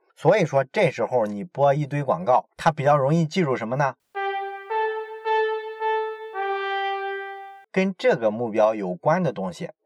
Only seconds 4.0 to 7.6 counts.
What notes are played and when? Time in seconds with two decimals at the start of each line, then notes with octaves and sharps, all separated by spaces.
4.16 G4
4.70 A4
5.25 A4
5.81 A4
6.35 G4